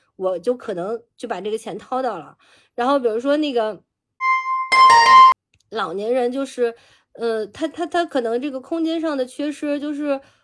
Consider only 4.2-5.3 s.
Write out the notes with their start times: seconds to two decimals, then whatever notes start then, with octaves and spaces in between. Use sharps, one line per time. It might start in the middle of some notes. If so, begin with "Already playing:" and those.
Already playing: C6
4.72 C6
4.90 A#5
5.06 C6